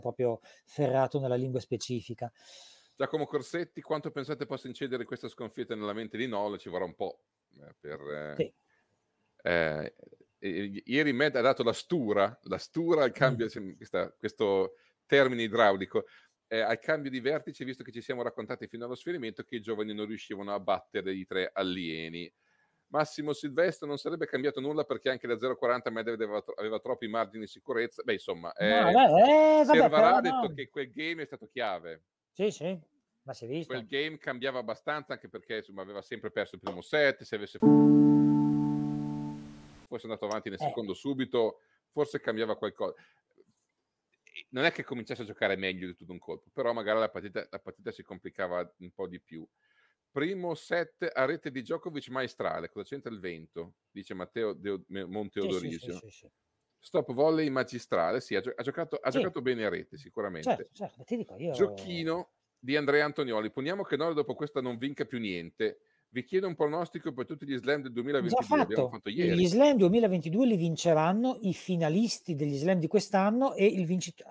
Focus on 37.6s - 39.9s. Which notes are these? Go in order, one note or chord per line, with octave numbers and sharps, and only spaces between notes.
D3 A3